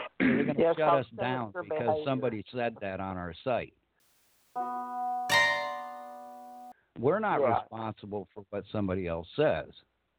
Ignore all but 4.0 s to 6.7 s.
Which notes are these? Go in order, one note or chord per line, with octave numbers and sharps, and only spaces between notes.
B3 F#4
D5 A#5 C6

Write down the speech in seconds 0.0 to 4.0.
They're going to Yeah, shut us down because behavior. somebody said that on our site.